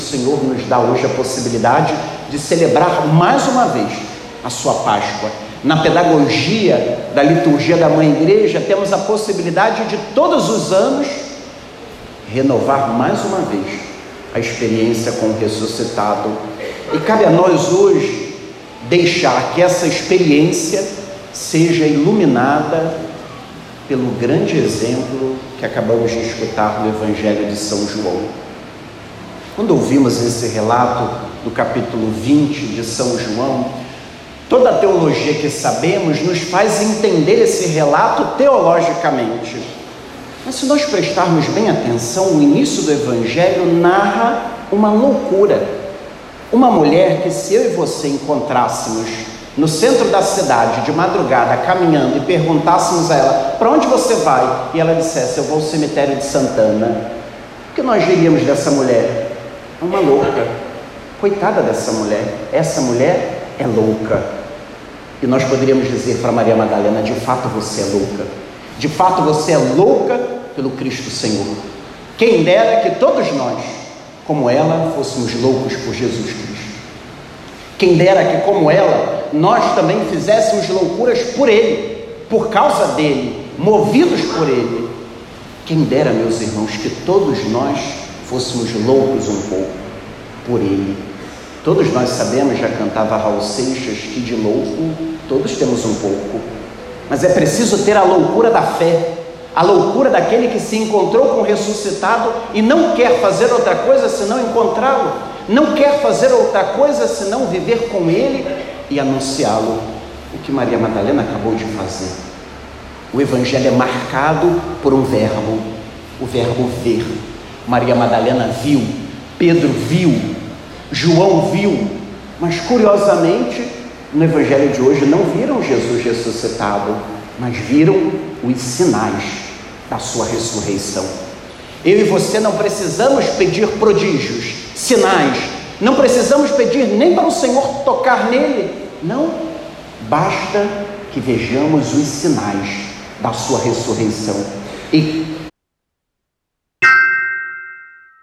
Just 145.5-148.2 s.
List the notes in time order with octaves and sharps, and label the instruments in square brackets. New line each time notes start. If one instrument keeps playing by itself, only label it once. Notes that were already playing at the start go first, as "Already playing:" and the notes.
[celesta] E6 F6 G6 A#6 C7 E7